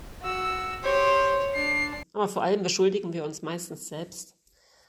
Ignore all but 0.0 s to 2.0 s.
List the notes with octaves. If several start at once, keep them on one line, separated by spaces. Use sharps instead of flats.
F#4 E6
G4 C5 C#5
D4 C7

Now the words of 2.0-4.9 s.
Aber vor allem beschuldigen wir uns meistens selbst.